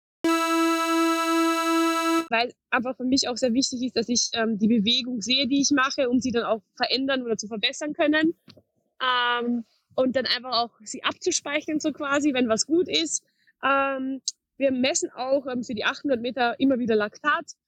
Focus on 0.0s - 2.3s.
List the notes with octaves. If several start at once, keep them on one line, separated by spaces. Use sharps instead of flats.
E4 E6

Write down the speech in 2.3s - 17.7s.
weil einfach für mich auch sehr wichtig ist, dass ich ähm, die Bewegung sehe, die ich mache, um sie dann auch verändern oder zu verbessern können. Und dann einfach auch sie abzuspeichern, so quasi, wenn was gut ist. Ähm, wir messen auch ähm, für die 800 Meter immer wieder Laktat,